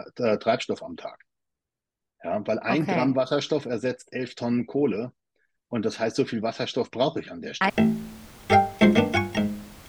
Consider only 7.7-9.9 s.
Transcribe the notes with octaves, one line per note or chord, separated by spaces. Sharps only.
A1
G4 A4 D#5 F5 G5
C#2 G#2 F3 F#3 C5 C6
D#3 A#3 B3 D4
F4 F#5 G#5 C#6
G#2 A#5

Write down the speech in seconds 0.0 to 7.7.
äh, Treibstoff am Tag. Ja, weil ein okay. Gramm Wasserstoff ersetzt elf Tonnen Kohle. Und das heißt, so viel Wasserstoff brauche ich an der Stelle.